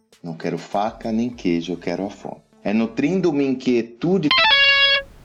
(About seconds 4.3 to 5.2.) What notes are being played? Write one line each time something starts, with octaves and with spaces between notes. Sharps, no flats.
C6
E5
A5
C#5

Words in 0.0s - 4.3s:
não quero faca nem queijo, eu quero a fome. É nutrindo uma inquietude